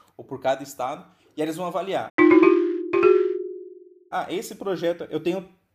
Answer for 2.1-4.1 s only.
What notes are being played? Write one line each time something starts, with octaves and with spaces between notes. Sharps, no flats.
D#4 F4
E4 F#4
F4 G4
F4 G4
F#4 G#4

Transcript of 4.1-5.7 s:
Ah, esse projeto eu tenho